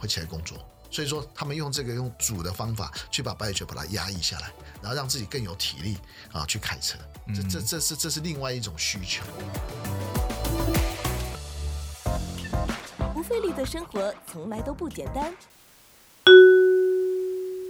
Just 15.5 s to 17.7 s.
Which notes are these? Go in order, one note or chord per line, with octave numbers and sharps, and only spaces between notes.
F#4